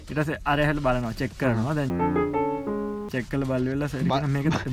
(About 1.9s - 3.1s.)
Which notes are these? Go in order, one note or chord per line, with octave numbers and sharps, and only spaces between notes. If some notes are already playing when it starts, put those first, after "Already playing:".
Already playing: F2
D3 A4
G#4
C#4 A4
G#3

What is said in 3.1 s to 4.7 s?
චෙක්කල බලවෙල්ල මේක